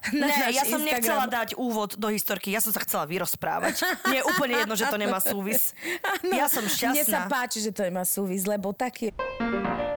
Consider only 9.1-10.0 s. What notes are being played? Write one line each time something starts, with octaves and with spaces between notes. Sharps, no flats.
C5
A#3
G3
A#1
D4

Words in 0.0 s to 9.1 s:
nám na ne, náš ja som Instagram. nechcela dať úvod do historky, ja som sa chcela vyrozprávať. Nie je úplne jedno, že to nemá súvis. Áno, Ja som Mne sa šťastná. páči, že to nemá súvis, lebo taký